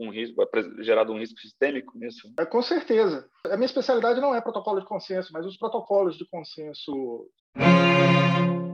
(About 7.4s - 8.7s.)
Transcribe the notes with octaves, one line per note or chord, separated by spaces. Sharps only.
C#3 F3 F4